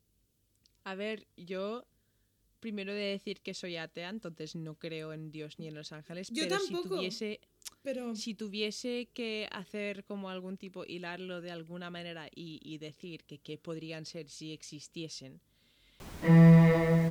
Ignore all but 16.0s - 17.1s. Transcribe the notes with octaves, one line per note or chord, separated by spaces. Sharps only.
E3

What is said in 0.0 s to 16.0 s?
A ver, yo primero de decir que soy atea, entonces no creo en Dios ni en los ángeles, Yo pero si tampoco. tuviese Pero, si tuviese que hacer como algún tipo, hilarlo de alguna manera y, y decir que qué podrían ser si existiesen,